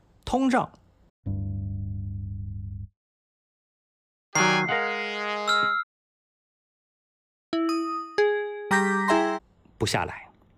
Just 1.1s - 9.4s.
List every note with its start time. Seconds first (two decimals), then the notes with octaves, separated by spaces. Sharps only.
1.26 D1 G2
4.35 D#3 F#3 G4 D5 G#5 C7
4.69 G#3 A#4 F5 F#5
5.48 E6 F6
7.53 E4
7.69 D#6
8.18 G#4
8.71 G3 A#5 D6 G6 A#6 B6
9.08 E4 G#4 E5 G5 A#5 C6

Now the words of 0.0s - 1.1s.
通胀